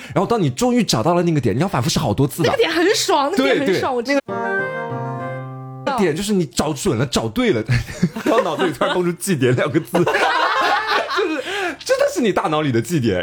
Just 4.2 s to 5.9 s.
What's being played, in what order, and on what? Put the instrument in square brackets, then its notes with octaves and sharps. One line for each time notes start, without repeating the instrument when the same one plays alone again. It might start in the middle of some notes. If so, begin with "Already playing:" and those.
[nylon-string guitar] G3 [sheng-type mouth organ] A#3
[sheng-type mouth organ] G4
[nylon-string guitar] D#3 [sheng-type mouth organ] C5
[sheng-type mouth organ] A#3
[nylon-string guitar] C3 [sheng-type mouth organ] A#3
[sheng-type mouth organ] F4
[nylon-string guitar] C3 [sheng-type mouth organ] C5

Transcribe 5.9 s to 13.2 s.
那个点就是你找准了，找对了，然后脑子里突然蹦出“祭典”两个字，是你大脑里的祭点。